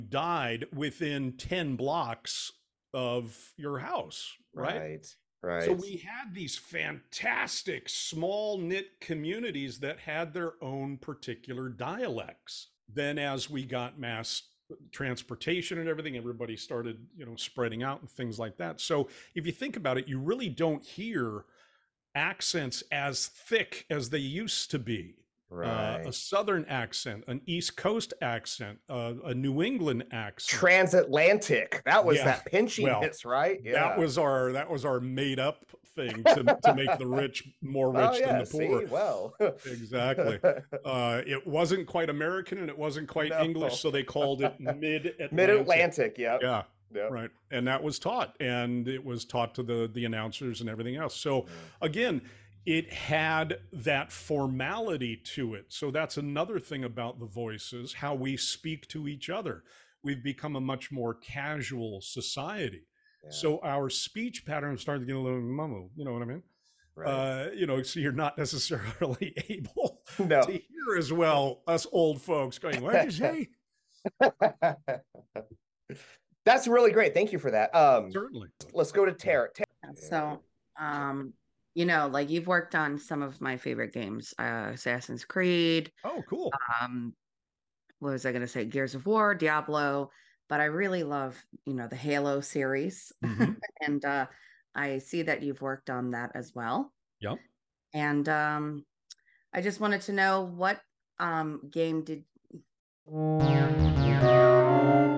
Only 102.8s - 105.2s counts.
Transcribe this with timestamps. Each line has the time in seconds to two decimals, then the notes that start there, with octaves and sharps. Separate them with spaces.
103.09 D#3
103.40 C#3
103.79 D#2
103.96 A#2 C#3
104.21 C3 F#4 D#5
104.66 C#3 D4 F5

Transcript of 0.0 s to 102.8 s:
died within 10 blocks of your house, right? Right. Right. So we had these fantastic small knit communities that had their own particular dialects. Then, as we got mass transportation and everything everybody started you know spreading out and things like that. So if you think about it you really don't hear accents as thick as they used to be right. Uh, a southern accent an east coast accent uh, a new england accent transatlantic that was yeah. that pinchiness well, right yeah. that was our that was our made up thing to, to make the rich more oh, rich oh, yeah. than the poor See? well exactly uh, it wasn't quite american and it wasn't quite no. english so they called it mid mid-atlantic yeah yeah Yep. Right. And that was taught and it was taught to the the announcers and everything else. So mm. again, it had that formality to it. So that's another thing about the voices, how we speak to each other. We've become a much more casual society. Yeah. So our speech patterns started to get a little mumble, you know what I mean? Right. Uh, you know, so you're not necessarily able no. to hear as well us old folks going, what did you say? That's really great. Thank you for that. Um, Certainly. Let's go to Tara. Tara. So, um, you know, like you've worked on some of my favorite games, uh, Assassin's Creed. Oh, cool. Um, what was I going to say? Gears of War, Diablo, but I really love, you know, the Halo series, mm-hmm. and uh, I see that you've worked on that as well. Yep. And um, I just wanted to know what um game did,